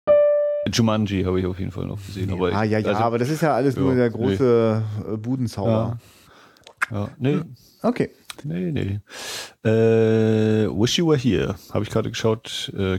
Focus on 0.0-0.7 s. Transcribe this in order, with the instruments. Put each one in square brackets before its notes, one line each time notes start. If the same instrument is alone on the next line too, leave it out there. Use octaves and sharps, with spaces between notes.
[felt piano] D5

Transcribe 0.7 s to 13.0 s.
Jumanji habe ich auf jeden Fall noch gesehen. Aber ah, ja, ja, also, aber das ist ja alles ja, nur der große nee. Budenzauber. Ja. ja, nee. Okay. Nee, nee. Äh, Wish You Were Here, habe ich gerade geschaut, äh,